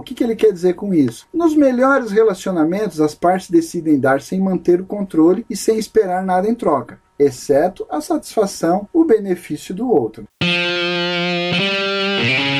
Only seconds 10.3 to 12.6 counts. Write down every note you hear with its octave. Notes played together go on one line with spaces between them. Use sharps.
F3
F3
G3
A#2
C3
C#3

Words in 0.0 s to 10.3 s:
O que, que ele quer dizer com isso? Nos melhores relacionamentos, as partes decidem dar sem manter o controle e sem esperar nada em troca exceto a satisfação, o benefício do outro.